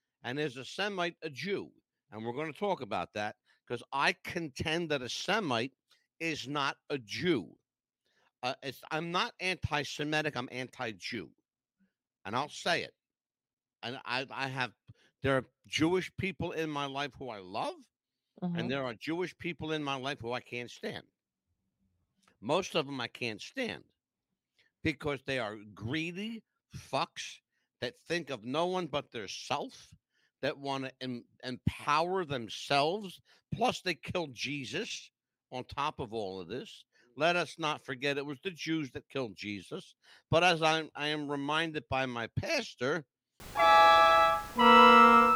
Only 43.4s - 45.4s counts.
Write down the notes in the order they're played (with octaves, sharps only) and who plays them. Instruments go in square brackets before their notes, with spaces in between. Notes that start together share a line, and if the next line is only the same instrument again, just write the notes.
[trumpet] E5 [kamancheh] G#5 D6
[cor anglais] A#3 [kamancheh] B4 E6 [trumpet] B5